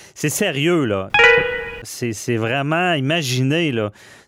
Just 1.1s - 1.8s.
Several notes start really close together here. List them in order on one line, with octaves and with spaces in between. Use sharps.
G#5 A#4 B4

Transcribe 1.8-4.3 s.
C'est vraiment, imaginez, là.